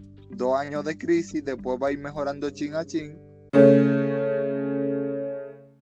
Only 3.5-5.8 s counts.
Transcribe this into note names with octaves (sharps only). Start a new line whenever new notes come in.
C#3 A3 C#4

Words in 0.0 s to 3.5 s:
dos años de crisis, después va a ir mejorando chin a chin,